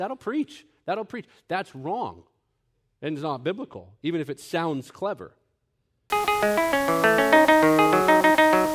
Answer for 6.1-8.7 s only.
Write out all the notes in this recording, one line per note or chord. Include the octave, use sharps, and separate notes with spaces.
G#4
G#4
G#3
E4
C#4
E3
A3
C#4
D#4
D#4
D#3
G#4
F#3
D#4
D#4
D#4
F#3